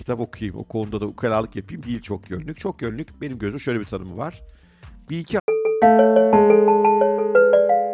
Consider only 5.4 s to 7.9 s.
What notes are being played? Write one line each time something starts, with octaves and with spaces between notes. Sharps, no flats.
A4
A4
A3 F5
C#5
C#5
G#3 A5
A4
A5
A5
C#5
A4
B4
D5
F5